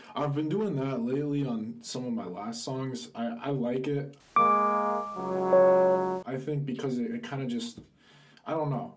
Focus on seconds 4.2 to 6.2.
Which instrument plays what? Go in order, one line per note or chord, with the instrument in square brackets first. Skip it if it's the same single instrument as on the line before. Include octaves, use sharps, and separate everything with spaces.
[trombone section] G#3 A#3 [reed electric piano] D6
[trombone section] C#2 F#3
[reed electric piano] C#5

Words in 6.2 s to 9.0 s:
I think because it, it kind of just I don't know.